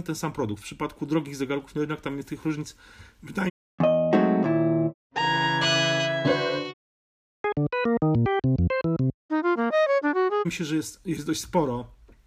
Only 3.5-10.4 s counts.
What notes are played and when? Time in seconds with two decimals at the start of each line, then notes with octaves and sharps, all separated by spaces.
3.80 E2 D#5
4.13 F#3 G#3 A3 C4 D#4 F#4
4.43 D#2 A#2 E4
5.16 C#3 E3 A#5 G#6
5.61 E5 D6 D#6 F#6
6.25 D3 F#4 B4 C5
7.44 G#4
7.57 D3
7.73 B4
7.85 A#3
8.02 D#3
8.15 A#2
8.26 G4
8.44 C3
8.58 F2
8.70 C5
8.84 E3
8.99 C3
9.30 D#4
9.43 F4
9.57 A#3
9.71 D#5
9.87 C#5
10.03 D4
10.14 F#4
10.30 G#4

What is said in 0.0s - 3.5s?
ten sam produkt. W przypadku drogich zegarków, no jednak tam jest tych różnic, wydaje